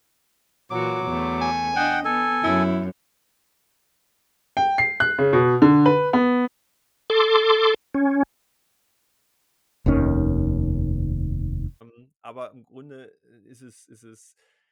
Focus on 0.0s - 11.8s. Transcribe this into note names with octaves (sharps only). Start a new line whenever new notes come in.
A#2 E3 F#3 F#4 D6
E2 A3
G#5
D4 D#5 F#5 G5
B3 A4 G#5
F#2 E4
G5
C7
F#6
C#3
B2
D3
B4
B3
A4 C6 D6
C#4
F1 D#2 D#3 C#4